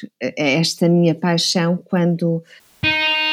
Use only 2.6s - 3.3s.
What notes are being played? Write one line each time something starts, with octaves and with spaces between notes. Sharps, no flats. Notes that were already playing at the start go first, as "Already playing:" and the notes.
D#4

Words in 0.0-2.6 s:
eh, esta minha paixão quando